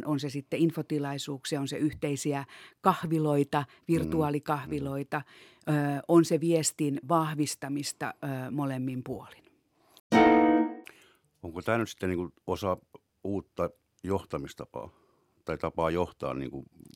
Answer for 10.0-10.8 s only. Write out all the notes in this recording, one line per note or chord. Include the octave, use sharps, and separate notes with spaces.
A#3 B3 D#4 E4 A4 F#5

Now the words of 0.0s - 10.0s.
On se sitten infotilaisuuksia, on se yhteisiä kahviloita, virtuaalikahviloita, ö, on se viestin vahvistamista ö, molemmin puolin.